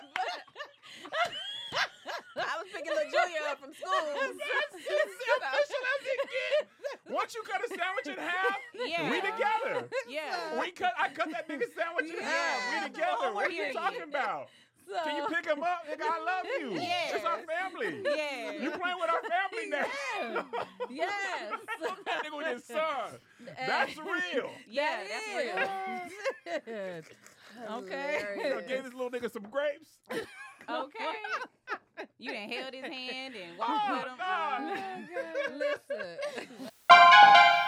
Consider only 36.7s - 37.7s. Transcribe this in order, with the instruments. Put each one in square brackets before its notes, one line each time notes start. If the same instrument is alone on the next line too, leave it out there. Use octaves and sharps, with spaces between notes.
[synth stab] F5 G5 [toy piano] C6
[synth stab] F#5 G#5
[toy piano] G#5
[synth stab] F5 G5